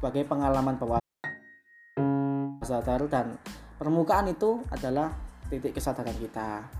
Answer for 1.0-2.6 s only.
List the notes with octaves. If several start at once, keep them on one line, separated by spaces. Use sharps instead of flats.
A#6
C#3